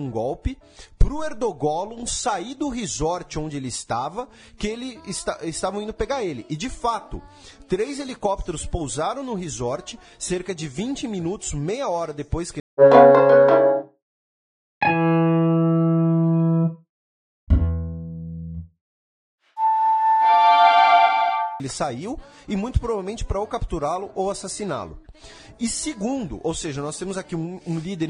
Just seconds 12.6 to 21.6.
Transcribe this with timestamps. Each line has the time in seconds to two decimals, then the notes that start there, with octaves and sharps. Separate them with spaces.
12.79 C#3
12.91 B3 B4 F5
13.15 C5
13.29 B3
13.48 D#3 G3 E4
14.82 E3 G#5
17.50 E2
19.57 A5
20.24 F5 G5 D6